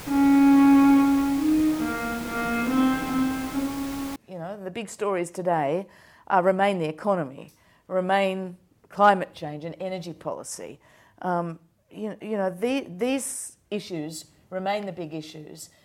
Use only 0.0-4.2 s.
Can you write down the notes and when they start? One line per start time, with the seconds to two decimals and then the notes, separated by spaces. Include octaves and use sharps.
0.09 C#4
1.39 D#4
1.82 A#3
2.26 A#3
2.69 C4
3.12 C4
3.56 C#4